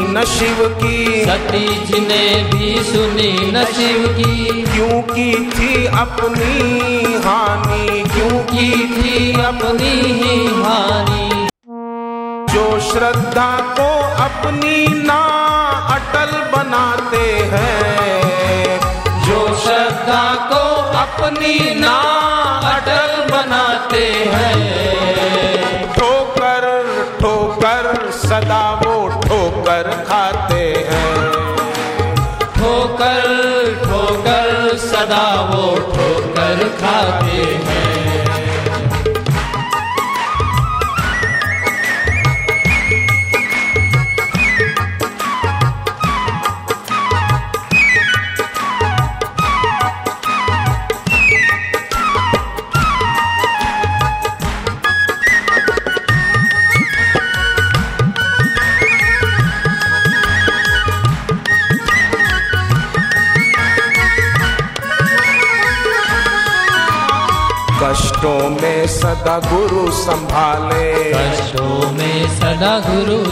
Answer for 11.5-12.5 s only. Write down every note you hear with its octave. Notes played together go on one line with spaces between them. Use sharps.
A#3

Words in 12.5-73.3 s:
जो श्रद्धा को अपनी ना अटल बनाते हैं। जो श्रद्धा को अपनी ना अटल बनाते हैं। ठोकर ठोकर सदा वो ठोकर खाते हैं। ठोकर ठोकर सदा वो ठोकर खाते हैं। कष्टों में सदा गुरु संभाले। कष्टों में सदा गुरु